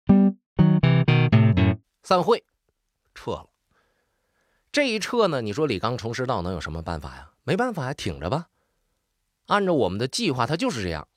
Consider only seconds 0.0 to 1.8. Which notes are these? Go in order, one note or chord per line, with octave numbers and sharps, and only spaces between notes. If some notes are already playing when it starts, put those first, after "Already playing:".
G3 B3
D#3 F#3
C3 E3
B2 D#3
A2 C3
F#2 A2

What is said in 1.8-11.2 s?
散会，撤了。这一撤呢，你说李刚、重师道能有什么办法呀？没办法呀，挺着吧。按照我们的计划，他就是这样。